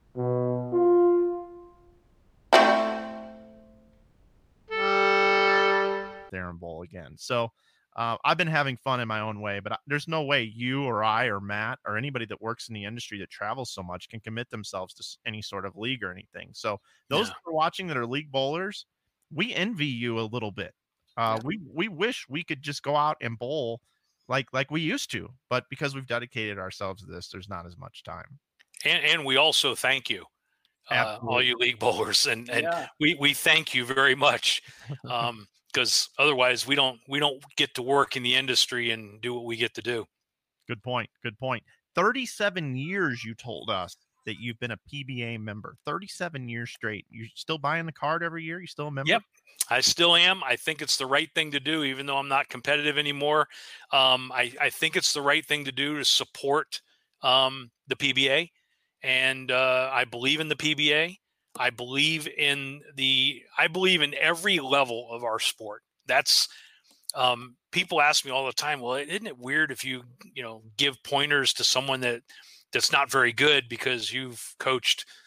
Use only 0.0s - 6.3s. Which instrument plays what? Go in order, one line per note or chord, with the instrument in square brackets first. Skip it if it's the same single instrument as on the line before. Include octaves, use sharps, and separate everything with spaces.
[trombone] B2
F4
[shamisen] A3 C4 E4
[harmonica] G3 A4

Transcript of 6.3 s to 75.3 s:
there and bowl again. So uh, I've been having fun in my own way, but there's no way you or I or Matt or anybody that works in the industry that travels so much can commit themselves to any sort of league or anything. So those yeah. are watching that are league bowlers, we envy you a little bit. Uh, yeah. We we wish we could just go out and bowl like like we used to, but because we've dedicated ourselves to this, there's not as much time. And, and we also thank you uh, all you league bowlers, and and yeah. we we thank you very much, because um, otherwise we don't we don't get to work in the industry and do what we get to do. Good point. Good point. Thirty-seven years, you told us that you've been a PBA member. Thirty-seven years straight. You still buying the card every year? You still a member? Yep, I still am. I think it's the right thing to do, even though I'm not competitive anymore. Um, I I think it's the right thing to do to support um, the PBA and uh, I believe in the PBA. I believe in the. I believe in every level of our sport. That's um, people ask me all the time. Well, isn't it weird if you you know give pointers to someone that that's not very good because you've coached